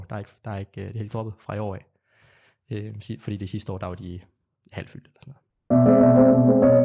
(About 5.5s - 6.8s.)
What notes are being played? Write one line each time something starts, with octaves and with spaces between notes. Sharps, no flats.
B2 D5 E5
G#3 C4 D5 E5
B2 D5 E5
G#3 C4
B2
G#3 C4
B2 C#5 D#5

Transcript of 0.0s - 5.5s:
Der er ikke, der er ikke øh, det er helt droppet fra i år af. Øh, fordi det sidste år, der var de halvfyldt eller sådan